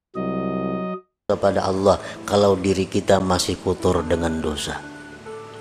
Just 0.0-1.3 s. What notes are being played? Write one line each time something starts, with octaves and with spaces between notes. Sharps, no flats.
C2 F#3 D#5